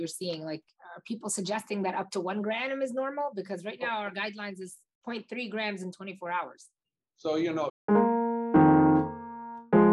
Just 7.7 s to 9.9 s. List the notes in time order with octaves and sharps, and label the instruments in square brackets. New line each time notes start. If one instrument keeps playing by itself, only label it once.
[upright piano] G#3
A#3
F2 D#3
F3 G#3